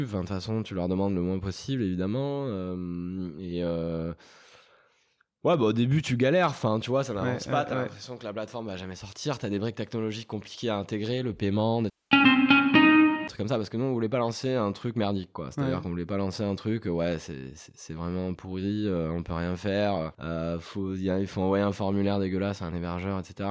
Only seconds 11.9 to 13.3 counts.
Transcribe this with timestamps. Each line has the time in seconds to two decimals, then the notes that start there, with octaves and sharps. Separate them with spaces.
12.13 C#4
12.25 C4
12.50 C#4
12.75 D#4